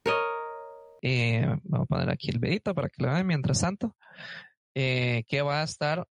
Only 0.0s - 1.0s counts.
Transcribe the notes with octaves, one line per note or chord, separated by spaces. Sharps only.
A#4 C#5 D#5